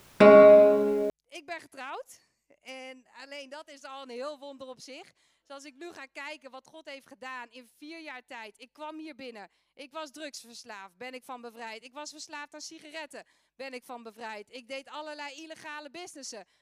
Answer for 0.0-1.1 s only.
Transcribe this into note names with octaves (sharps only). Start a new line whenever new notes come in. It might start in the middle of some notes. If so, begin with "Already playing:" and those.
G#3 C#4